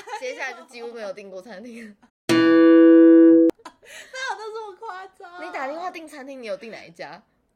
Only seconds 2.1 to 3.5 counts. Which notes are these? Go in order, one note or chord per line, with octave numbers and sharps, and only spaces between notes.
E3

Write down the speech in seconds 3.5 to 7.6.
那有都这么夸张？你打电话订餐厅，你有订哪一家？